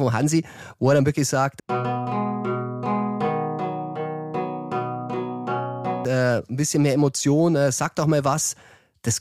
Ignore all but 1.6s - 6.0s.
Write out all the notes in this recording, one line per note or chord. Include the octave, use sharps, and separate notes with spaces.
B2 B3
B3
G#3 B3
B2
G#3 B3
D#3 B3
F#3 B3
D#3
F#3 B3
B2 B3
F#3 B3
B2 C#4
F#3 B3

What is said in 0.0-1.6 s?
von Hansi, wo er dann wirklich sagt,